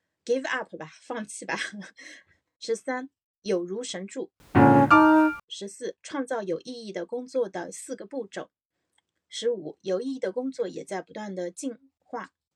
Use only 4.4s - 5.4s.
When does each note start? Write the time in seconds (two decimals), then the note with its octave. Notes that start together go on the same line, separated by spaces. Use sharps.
4.55 G#1 A#2 D3 C#4
4.91 D#4 A5 D6 F6